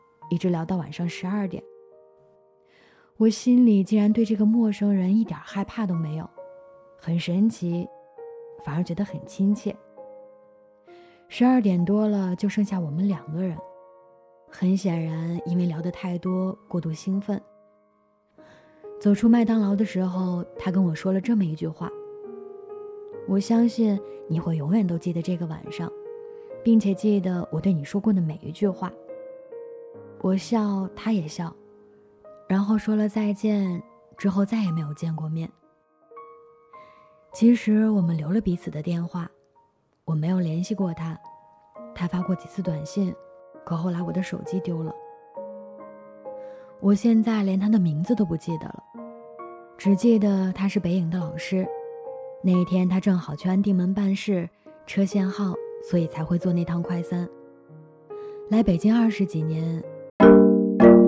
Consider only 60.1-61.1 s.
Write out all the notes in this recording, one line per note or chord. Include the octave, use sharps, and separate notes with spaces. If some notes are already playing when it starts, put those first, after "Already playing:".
G3 A#3 D4 G4 A#4
G3 A#3 F4 A#4 D5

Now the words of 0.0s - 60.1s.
一直聊到晚上十二点。我心里竟然对这个陌生人一点害怕都没有，很神奇，反而觉得很亲切。十二点多了，就剩下我们两个人，很显然因为聊得太多，过度兴奋。走出麦当劳的时候，他跟我说了这么一句话：“我相信你会永远都记得这个晚上，并且记得我对你说过的每一句话。”我笑，他也笑，然后说了再见，之后再也没有见过面。其实我们留了彼此的电话，我没有联系过他，他发过几次短信，可后来我的手机丢了。我现在连他的名字都不记得了，只记得他是北影的老师。那一天他正好去安定门办事，车限号，所以才会坐那趟快三。来北京二十几年，